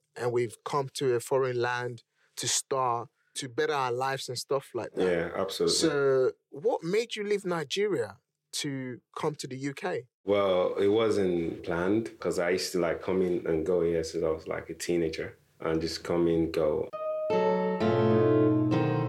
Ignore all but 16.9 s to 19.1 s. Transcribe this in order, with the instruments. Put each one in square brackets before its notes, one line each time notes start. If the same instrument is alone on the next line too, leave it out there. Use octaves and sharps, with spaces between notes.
[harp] D#5
[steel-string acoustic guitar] F#3 A4
[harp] G#2 B2 [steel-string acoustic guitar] A3 C#4 F4
[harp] D#4 E4
[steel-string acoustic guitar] D3 D#3 C5 [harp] F#3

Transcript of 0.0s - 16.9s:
And we've come to a foreign land to start, to better our lives and stuff like that. Yeah, absolutely. So, what made you leave Nigeria to come to the UK? Well, it wasn't planned because I used to like come in and go here since I was like a teenager and just come in, go.